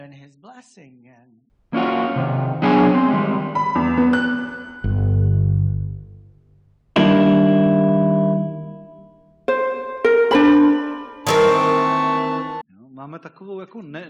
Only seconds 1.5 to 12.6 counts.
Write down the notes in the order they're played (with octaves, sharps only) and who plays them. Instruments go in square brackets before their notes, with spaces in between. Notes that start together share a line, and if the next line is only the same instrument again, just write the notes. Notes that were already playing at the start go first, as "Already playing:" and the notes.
[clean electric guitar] A#3 C#4 F4 F#4
C3 D#3
F#3 B3 D4 G#4 C#5 G#5
C4
D#3 G3 G#3
[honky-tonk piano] B5
E2
B3
F#6
[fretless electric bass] G1
[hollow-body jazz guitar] D#3 G3 A#3 D4 E4
[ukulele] C5
A#4
D4 C5 B5
[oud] D#3 C4 A#4 [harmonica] E3 A5 C#6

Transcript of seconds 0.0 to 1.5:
and His blessing. And